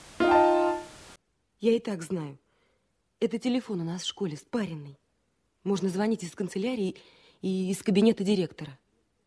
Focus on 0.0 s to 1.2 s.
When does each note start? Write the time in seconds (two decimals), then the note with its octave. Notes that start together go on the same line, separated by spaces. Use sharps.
0.20 F4
0.24 D#4
0.28 G5
0.31 A5
0.35 D#5